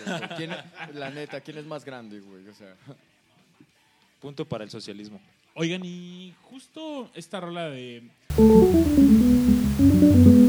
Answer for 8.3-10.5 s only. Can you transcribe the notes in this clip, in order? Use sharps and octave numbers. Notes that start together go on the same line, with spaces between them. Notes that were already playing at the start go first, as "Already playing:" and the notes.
Already playing: D2
A3 A4
A4
F#3
F#4
E2 E4
D2 D4
C#4
G#3
A3
D2 B3
C#2
G#3
C#2
F#2 C#4
D4
F#3
D4
F#2 B3
G#3 B3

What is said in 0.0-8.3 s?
güey. ¿Quién- la neta, ¿quién es más grande, güey? O sea, Punto para el socialismo. Oigan, y justo esta rola de